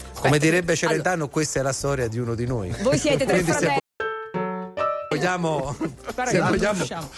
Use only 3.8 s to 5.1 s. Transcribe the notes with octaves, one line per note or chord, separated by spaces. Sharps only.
A4 G6
F#3 A4
D5 D#5 D6 E6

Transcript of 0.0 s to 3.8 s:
Come Beh, direbbe Celentano, questa è la storia di uno di noi. Voi siete tre Quindi se fratelli.